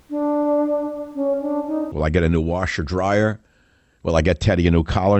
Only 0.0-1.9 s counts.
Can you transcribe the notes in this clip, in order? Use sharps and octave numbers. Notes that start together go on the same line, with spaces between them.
D4
C#4
D4
D#4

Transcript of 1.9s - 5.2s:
Will I get a new washer dryer? Will I get Teddy a new collar?